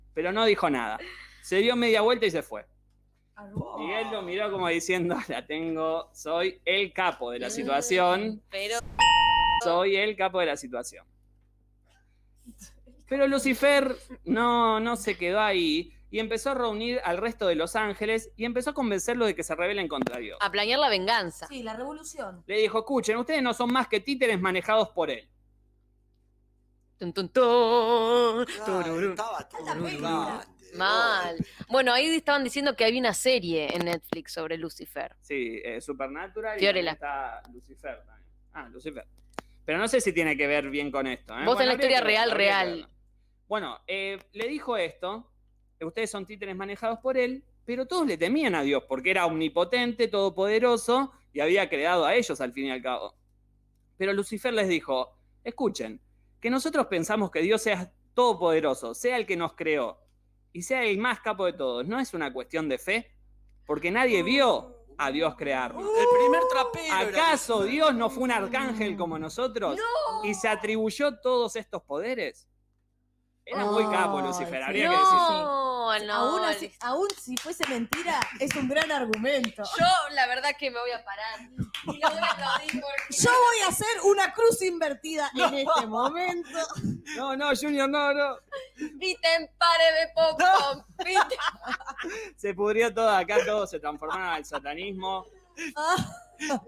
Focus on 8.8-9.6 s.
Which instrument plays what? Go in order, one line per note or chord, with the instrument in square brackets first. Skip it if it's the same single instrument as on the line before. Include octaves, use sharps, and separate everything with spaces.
[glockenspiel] A5 A#5 A#6 F7 F#7